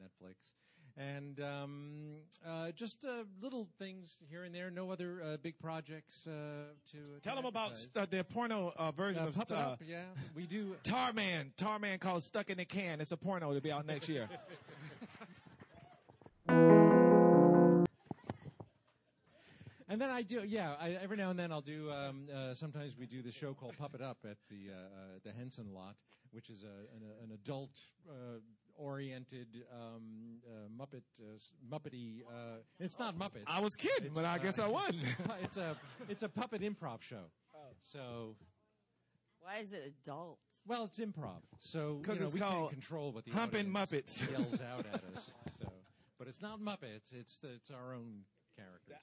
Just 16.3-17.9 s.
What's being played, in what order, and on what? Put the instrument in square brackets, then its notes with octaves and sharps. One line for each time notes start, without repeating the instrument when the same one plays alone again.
[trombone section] E3 [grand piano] B3
[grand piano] G#3
[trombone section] F3 [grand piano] B3
[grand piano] G#3
D3
B3